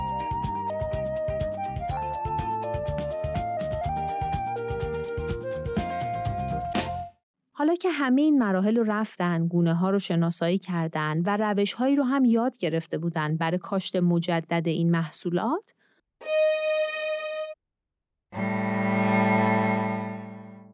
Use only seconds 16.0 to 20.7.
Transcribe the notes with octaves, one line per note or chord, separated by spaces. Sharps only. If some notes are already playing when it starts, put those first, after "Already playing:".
D#5
A2 G3